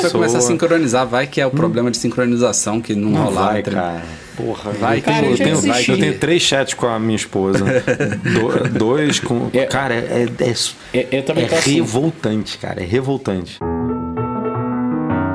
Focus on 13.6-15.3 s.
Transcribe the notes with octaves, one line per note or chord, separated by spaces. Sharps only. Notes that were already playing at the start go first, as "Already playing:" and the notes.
E2 G#4
B2
A4
E2
B2 A4
A3
A4
B2
B3
D#3
F#2